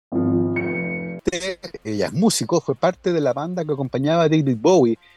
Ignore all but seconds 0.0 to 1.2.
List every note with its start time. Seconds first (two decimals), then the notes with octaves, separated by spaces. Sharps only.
0.12 G#1 F3
0.56 F1 C#7